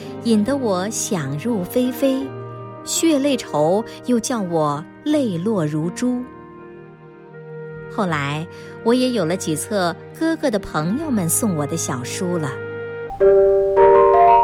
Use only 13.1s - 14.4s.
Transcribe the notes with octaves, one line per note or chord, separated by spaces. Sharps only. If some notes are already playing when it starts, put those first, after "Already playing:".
Already playing: G5
G4 D5
G4 A#4 D5 A#5
C6
F5
A#5